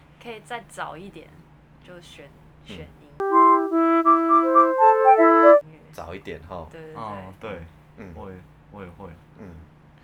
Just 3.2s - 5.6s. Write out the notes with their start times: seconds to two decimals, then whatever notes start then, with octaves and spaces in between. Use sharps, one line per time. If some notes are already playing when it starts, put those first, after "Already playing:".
Already playing: G4
3.30 E4 C6
3.68 E4
4.04 E4 D6
4.30 D6
4.42 C5
4.54 D6
4.80 A4 A5
5.05 G5
5.16 E4 E5
5.44 D5